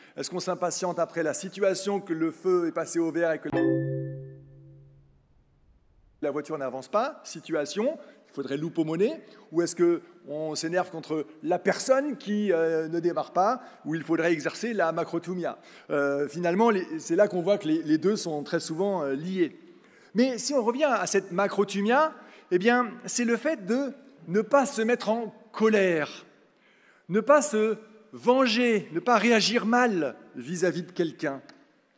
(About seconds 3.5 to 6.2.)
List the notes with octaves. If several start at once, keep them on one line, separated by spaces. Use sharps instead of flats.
C#3 E4 G4 C5 A6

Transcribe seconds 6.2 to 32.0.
la voiture n'avance pas? Situation, il faudrait louper monnaie. Ou est-ce qu'on s'énerve contre la personne qui euh, ne démarre pas, ou il faudrait exercer la macrotumia? Euh, Finalement, c'est là qu'on voit que les, deux sont très souvent liés. Mais si on revient à cette macrotumia, eh bien, c'est le fait de ne pas se mettre en colère, ne pas se venger, ne pas réagir mal vis-à-vis de quelqu'un.